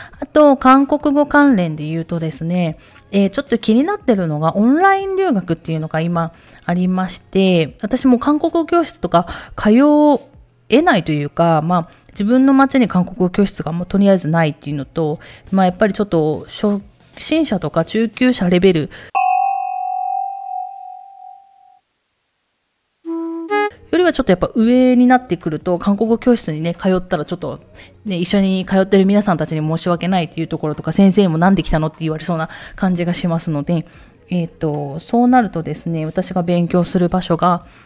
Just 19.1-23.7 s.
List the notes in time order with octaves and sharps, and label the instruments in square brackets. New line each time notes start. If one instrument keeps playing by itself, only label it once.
[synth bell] F#5 G5
[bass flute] E4
[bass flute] D4 [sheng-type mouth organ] G#4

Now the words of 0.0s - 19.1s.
あと、韓国語関連で言うとですね、えー、ちょっと気になってるのがオンライン留学っていうのが今ありまして、私も韓国語教室とか通得ないというか、まあ、自分の街に韓国語教室がもうとりあえずないっていうのと、まあ、やっぱりちょっと初心者とか中級者レベル